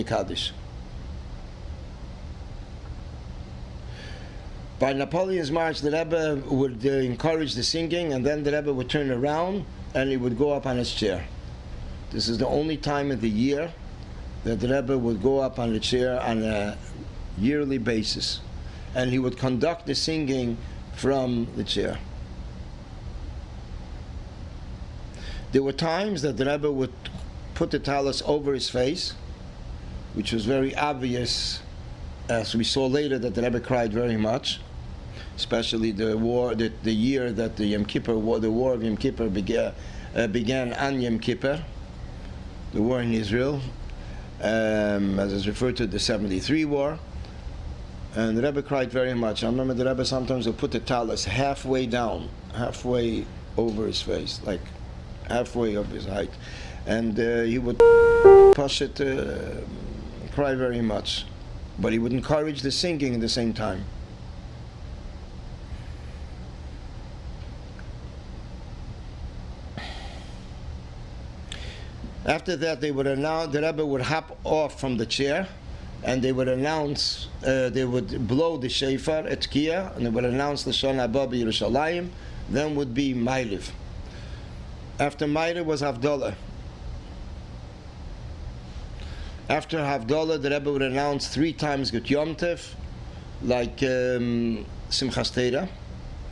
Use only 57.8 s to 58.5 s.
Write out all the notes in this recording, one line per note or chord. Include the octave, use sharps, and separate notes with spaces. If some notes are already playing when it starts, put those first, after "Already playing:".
Already playing: A#4
G4